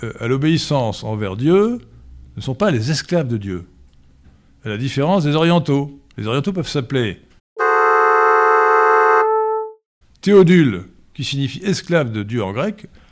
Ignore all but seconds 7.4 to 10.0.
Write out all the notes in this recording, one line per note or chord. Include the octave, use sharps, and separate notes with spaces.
F#4 G#4 A4 C5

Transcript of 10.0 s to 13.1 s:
Théodule, qui signifie esclave de Dieu en grec,